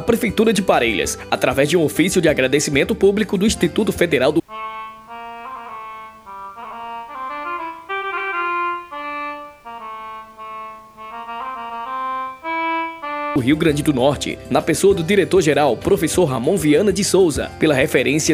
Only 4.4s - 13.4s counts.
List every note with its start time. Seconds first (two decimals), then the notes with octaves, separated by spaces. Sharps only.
4.50 A3
5.09 A#3
5.46 C4
5.56 A#3
5.67 A3
6.26 G3
6.57 A#3
6.64 A3
6.72 A#3
7.09 D4
7.15 C4
7.30 D4
7.45 F4
7.59 E4
7.89 G4
8.03 G4
8.13 F4
8.18 G4
8.32 F4
8.92 D4
9.65 A#3
9.80 A3
10.38 A3
10.97 A3
11.12 A#3
11.28 A#3
11.41 C4
11.56 A#3
11.71 A#3
11.86 C4
12.44 E4
13.03 D4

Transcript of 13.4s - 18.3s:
Rio Grande do Norte, na pessoa do diretor-geral, professor Ramon Viana de Souza, pela referência